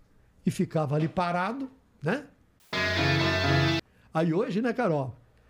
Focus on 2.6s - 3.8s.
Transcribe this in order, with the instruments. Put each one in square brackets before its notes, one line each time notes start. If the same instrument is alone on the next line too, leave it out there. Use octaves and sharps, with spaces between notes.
[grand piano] F#2 [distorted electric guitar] G#3
[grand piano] C#3 E3 [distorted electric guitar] A3
[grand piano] F#2 [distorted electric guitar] A3
[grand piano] C#3 E3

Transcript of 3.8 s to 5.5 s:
Aí hoje, né, Carol?